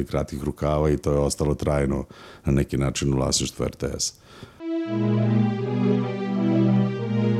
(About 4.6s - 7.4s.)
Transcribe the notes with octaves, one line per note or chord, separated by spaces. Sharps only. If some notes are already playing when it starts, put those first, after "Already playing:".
Already playing: E4
A#2 G#3
G4
B2 G3 G#4
G4
B2 G3 E4
G4
A#2 G#3 A#4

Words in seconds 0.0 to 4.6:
kratkih rukava i to je ostalo trajno na neki način u vlasništvu RTS.